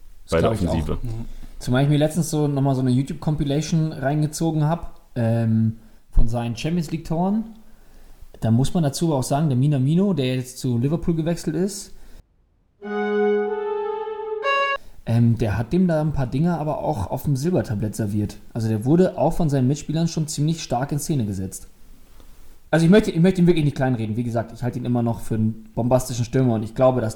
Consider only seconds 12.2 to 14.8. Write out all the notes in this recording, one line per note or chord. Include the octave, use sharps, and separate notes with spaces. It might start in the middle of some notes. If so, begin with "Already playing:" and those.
G#3 G#4 F#5
G#4 A4
C#5